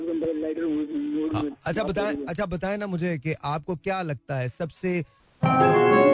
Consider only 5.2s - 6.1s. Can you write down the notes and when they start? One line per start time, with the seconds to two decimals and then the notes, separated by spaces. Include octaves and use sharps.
5.43 D#3 C4 G5
5.60 B2 F4 G#4 G#6 E7
5.73 F#4 C6
5.91 A3 C#4 D4 C#5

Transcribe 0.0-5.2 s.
अच्छा बात बताएँ अच्छा बताएँ ना मुझे कि आपको क्या लगता है सबसे